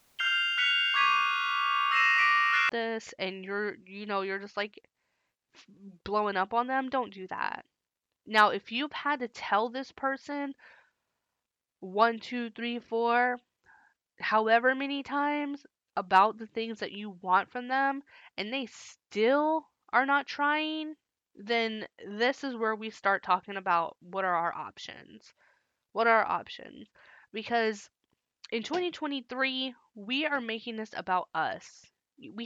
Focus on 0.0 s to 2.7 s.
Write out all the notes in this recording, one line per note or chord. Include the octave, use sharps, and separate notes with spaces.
F6 G6 C7 F7 G7
F6 F#6 B6 C#7 F7
C#6 D6 G#6 B6 D#7
E6 A#6 C7 D#7 E7
D6 B6 D7
F6 F#6 A6 C7 D7 E7